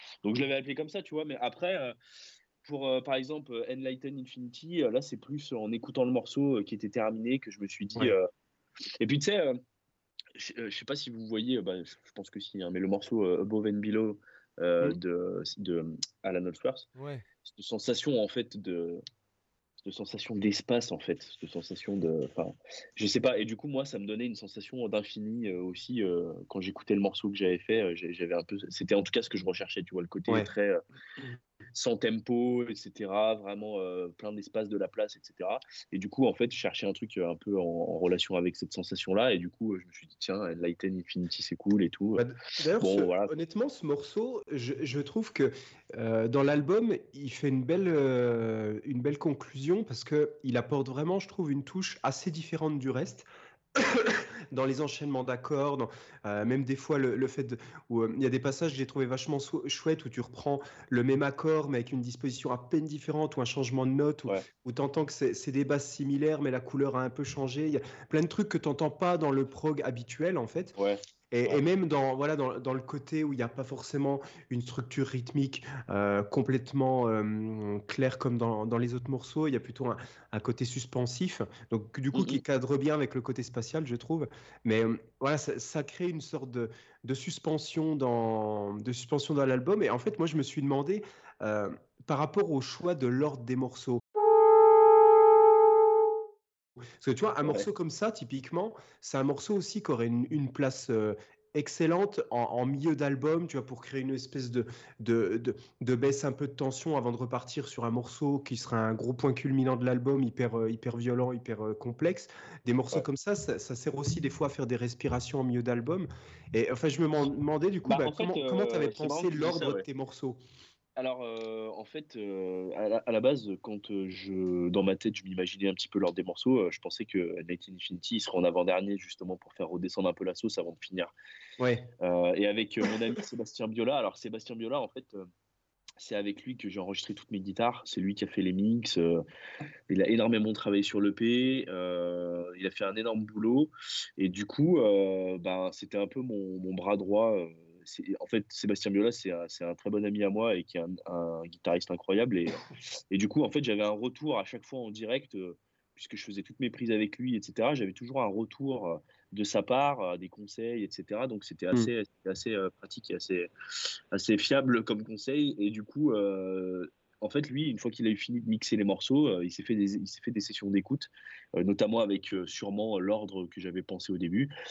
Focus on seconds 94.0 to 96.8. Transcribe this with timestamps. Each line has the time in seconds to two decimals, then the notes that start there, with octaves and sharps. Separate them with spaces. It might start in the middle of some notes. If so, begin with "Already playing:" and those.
94.17 G#4 A4